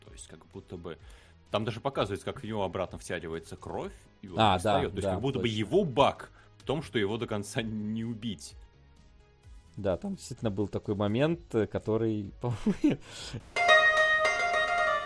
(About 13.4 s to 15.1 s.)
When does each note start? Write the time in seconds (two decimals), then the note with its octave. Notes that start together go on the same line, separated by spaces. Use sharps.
13.56 F5
13.68 D#5
13.97 D#5
14.25 F5
14.39 F5
14.53 D#5
14.68 F5
14.78 D#5
14.87 D5